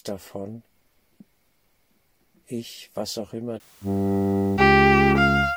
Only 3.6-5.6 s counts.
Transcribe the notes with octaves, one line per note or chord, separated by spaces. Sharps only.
G2
C#2 G4
F5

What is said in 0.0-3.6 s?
davon. Ich, was auch immer